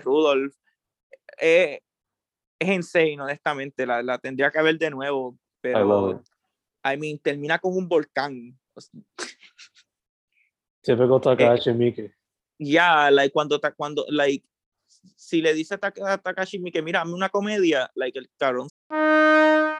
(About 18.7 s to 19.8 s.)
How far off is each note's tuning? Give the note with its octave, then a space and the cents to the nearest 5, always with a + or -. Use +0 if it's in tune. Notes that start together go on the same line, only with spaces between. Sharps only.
D#4 -10